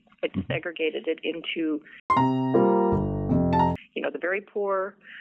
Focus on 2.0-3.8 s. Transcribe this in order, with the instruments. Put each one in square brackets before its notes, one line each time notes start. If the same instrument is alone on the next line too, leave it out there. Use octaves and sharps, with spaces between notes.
[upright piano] C6
[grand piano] C3 [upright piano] A#5
[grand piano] G3 A#3 F4 C5
G1
F2 C3
[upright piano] A5
A#5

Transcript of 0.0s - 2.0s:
I mm-hmm. segregated it into,